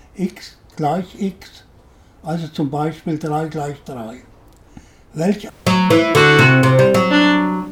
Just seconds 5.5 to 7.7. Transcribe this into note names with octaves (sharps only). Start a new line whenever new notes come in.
F#3
E3
D3 F#4
C3
C3
G3
F#3
D4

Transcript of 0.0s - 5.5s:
x gleich x, also zum Beispiel 3 gleich 3. Welch